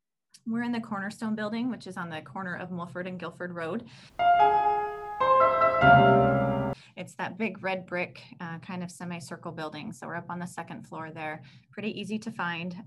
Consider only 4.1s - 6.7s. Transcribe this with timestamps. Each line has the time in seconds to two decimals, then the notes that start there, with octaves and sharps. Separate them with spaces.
4.19 F5
4.39 G#4 G#5
5.20 C5 C6
5.40 E5 E6
5.61 E5 E6
5.81 C#2 C3 G3 A#3 C#4 F5 F6